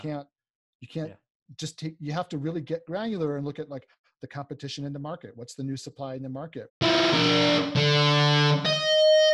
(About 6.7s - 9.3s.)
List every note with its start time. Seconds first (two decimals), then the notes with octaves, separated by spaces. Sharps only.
6.82 F3 E4
7.14 D4 A#4
7.76 D3
8.65 D#5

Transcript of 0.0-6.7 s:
can't you can't yeah. just take. You have to really get granular and look at like the competition in the market. What's the new supply in the market?